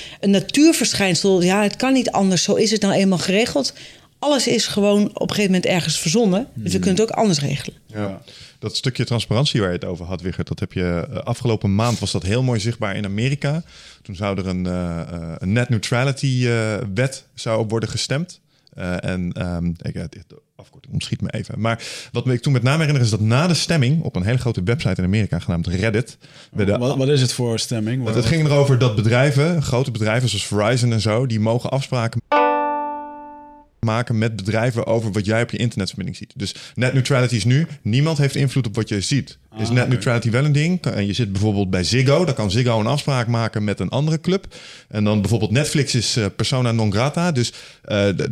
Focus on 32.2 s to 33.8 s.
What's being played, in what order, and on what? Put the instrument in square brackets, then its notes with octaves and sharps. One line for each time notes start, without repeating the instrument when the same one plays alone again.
[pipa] B3 D4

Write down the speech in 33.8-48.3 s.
maken met bedrijven over wat jij op je internetverbinding ziet. Dus net neutrality is nu, niemand heeft invloed op wat je ziet. Is net neutrality wel een ding? En je zit bijvoorbeeld bij Ziggo, dan kan Ziggo een afspraak maken met een andere club. En dan bijvoorbeeld Netflix is eh, persona non grata, dus eh,